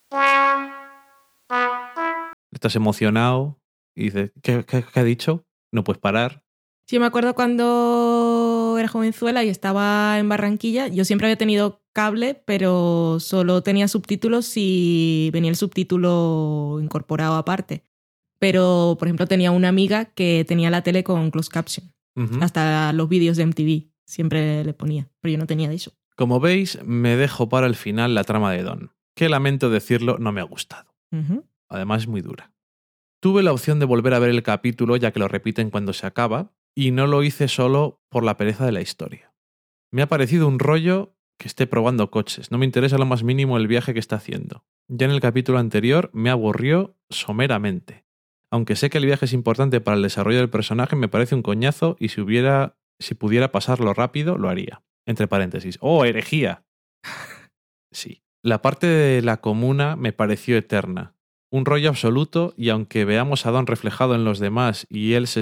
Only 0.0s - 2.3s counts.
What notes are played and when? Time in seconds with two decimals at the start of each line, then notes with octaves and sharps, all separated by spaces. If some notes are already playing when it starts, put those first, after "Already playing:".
0.13 C#4
1.52 B3
1.97 E4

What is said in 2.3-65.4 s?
estás emocionado y dices, ¿qué, qué- qué ha dicho? No puedes parar. Sí, me acuerdo cuando era jovenzuela y estaba en Barranquilla. Yo siempre había tenido cable, pero solo tenía subtítulos si venía el subtítulo incorporado aparte. Pero, por ejemplo, tenía una amiga que tenía la tele con closed caption. Hasta los vídeos de MTV siempre le ponía, pero yo no tenía de eso. Como veis, me dejo para el final la trama de Don, que lamento decirlo, no me ha gustado. Además es muy dura. Tuve la opción de volver a ver el capítulo ya que lo repiten cuando se acaba, y no lo hice solo por la pereza de la historia. Me ha parecido un rollo que esté probando coches, no me interesa lo más mínimo el viaje que está haciendo. Ya en el capítulo anterior me aburrió someramente. Aunque sé que el viaje es importante para el desarrollo del personaje, me parece un coñazo y si hubiera si pudiera pasarlo rápido, lo haría. Entre paréntesis. ¡Oh, herejía! Sí. La parte de la comuna me pareció eterna. Un rollo absoluto y aunque veamos a Don reflejado en los demás y él se